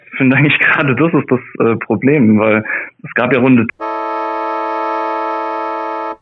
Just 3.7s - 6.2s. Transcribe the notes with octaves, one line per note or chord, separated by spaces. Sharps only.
E4 A4 C#5 D#5